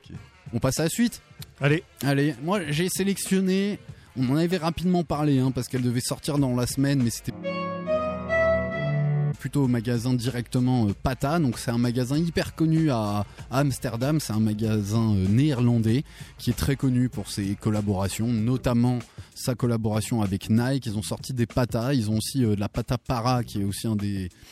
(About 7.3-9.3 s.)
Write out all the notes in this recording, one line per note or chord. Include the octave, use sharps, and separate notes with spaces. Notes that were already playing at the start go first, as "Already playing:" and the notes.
Already playing: G#2 F3
C#5
E2 B2 F#3 D#5
E5
D2 D3 F#3 E5